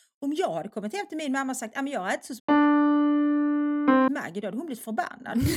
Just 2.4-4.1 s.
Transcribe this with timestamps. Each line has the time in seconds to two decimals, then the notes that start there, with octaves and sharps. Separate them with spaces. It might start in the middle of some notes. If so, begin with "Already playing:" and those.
2.48 D4
3.88 C4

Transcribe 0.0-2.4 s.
Om jag hade kommit hem till min mamma och sagt att jag har ätit hos